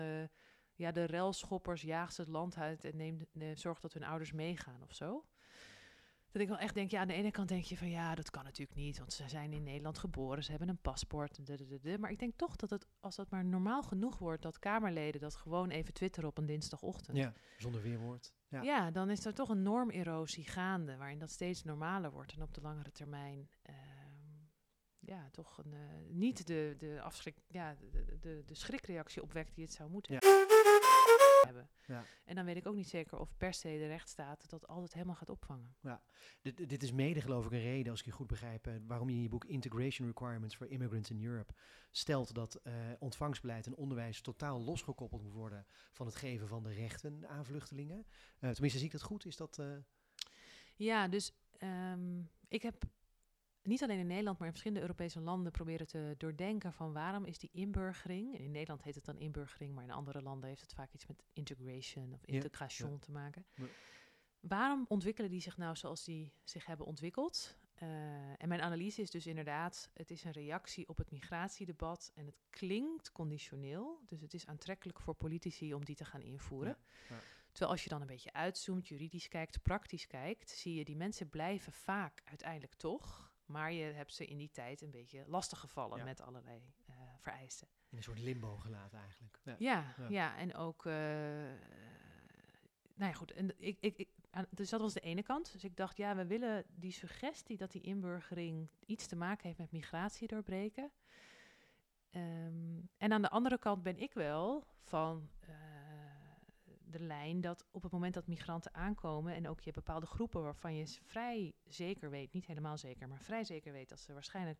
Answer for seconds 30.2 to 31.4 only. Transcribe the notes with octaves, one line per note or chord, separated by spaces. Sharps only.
G4
A4
G#4
C6
A#4
C#5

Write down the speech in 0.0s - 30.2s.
eh, ja, de relschoppers jaagt ze het land uit en neemt, eh, zorgt dat hun ouders meegaan of zo. Dat ik wel echt denk, ja, aan de ene kant denk je van ja, dat kan natuurlijk niet, want ze zijn in Nederland geboren, ze hebben een paspoort. dadadada. Maar ik denk toch dat het, als dat maar normaal genoeg wordt, dat Kamerleden dat gewoon even twitteren op een dinsdagochtend. Ja, zonder weerwoord. Ja. Ja. dan is er toch een normerosie gaande, waarin dat steeds normaler wordt en op de langere termijn ehm, ja, toch een, eh, niet de, de, afschrik, ja, de, de, de schrikreactie opwekt die het zou moeten Ja.